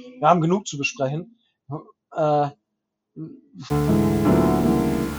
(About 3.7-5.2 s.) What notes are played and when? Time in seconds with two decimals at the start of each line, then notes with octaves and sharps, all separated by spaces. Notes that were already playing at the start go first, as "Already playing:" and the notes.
Already playing: D2 D3
3.88 G#2 E3 G#3
4.25 D2 A#2 D3 F#3 B3 E4
4.64 C#3 E3 G3 A#3